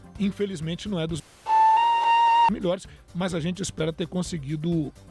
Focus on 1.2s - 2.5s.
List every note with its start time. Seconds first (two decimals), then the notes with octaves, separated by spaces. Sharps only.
1.48 A5
1.77 A#5
2.06 A#5